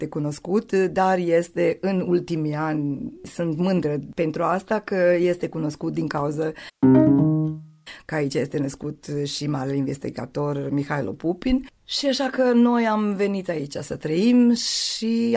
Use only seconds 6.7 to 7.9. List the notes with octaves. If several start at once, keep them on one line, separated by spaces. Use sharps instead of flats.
C3
D#4
C#3
D#3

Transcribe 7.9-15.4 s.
că aici este născut și marele investigator Mihailo Pupin, Putin și așa că noi am venit aici să trăim și